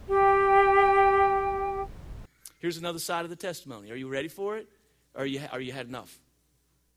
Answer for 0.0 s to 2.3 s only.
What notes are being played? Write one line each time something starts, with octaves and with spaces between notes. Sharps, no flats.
G4 G5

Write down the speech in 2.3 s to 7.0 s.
Here's another side of the testimony. Are you ready for it? Or are you, are you had enough?